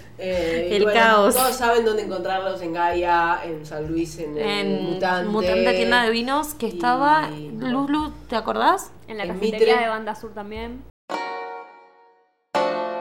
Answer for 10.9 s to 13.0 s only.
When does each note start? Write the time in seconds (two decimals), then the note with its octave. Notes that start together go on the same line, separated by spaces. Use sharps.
11.10 C#4 F#4 A#4
12.55 F3 A3 D4 F#4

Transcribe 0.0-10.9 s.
Eh, y El caos. Todos saben dónde encontrarlos en Gaia, en San Luis, en, En Mutante. Mutante Tienda de Vinos que Y- estaba. Lulu, ¿te acordás? En la En cafetería Mitre. de Banda Sur también.